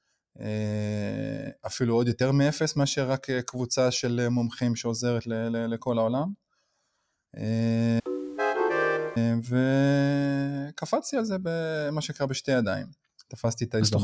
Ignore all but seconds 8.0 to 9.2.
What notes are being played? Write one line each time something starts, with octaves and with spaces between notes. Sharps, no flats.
D4 F#4 B4
G#4 C5 E5 F5 G5 G#5
D#4 F4 F#4 G#4 A4 C5
D#3 G4 C5 D5